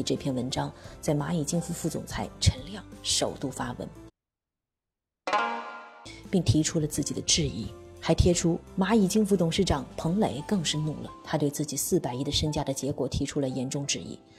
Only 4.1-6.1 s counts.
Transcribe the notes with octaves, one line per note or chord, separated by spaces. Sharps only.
F#3
G#3
A#3